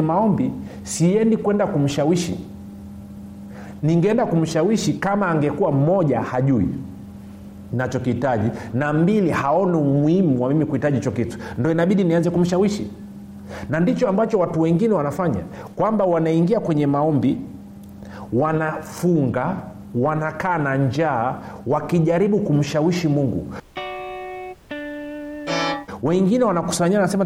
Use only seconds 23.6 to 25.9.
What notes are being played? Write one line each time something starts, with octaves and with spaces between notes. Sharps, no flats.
F#4 D5
D4
D3 E3 C#4